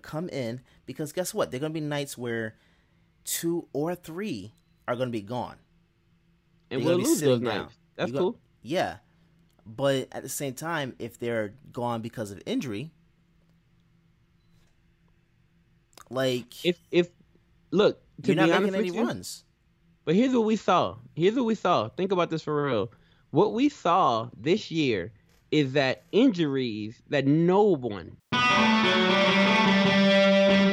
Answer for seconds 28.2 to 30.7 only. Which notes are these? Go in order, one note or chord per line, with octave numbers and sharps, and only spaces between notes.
B3
G3
A3
F#3
G3
F#3
G3
B3
A3
G3
G3
G3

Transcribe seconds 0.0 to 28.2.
come in because guess what? They're going to be nights where two or three are going to be gone. And They're we'll lose those down. nights. That's You go- cool. Yeah. But at the same time, if they're gone because of injury, like If if look, to you're not be honest making any you, runs. But here's what we saw. Here's what we saw. Think about this for real. What we saw this year is that injuries that no one,